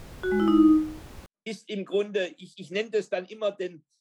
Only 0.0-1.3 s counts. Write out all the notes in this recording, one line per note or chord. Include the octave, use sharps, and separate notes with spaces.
F#4
G#3
E4
D#4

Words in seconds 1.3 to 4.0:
ist im Grunde, ich, ich nenne das dann immer den